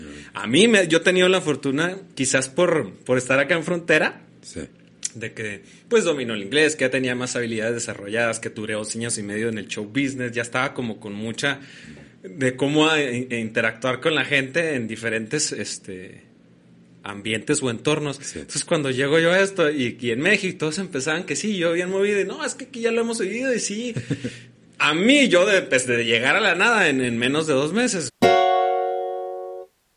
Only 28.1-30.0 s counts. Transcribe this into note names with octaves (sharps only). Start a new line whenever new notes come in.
F#4 A#4 C#5 F5 F#5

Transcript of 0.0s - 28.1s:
Mm. A mí, me, yo he tenido la fortuna, quizás por, por estar acá en frontera, de que pues domino el inglés, que ya tenía más habilidades desarrolladas, que duré dos años y medio en el show business, ya estaba como con mucha de cómo interactuar con la gente en diferentes este, ambientes o entornos. Entonces cuando llego yo a esto y, y, en México todos empezaban que sí, yo bien movido y no, es que aquí ya lo hemos vivido y sí, a mí, yo de, pues, de llegar a la nada en, menos de dos meses,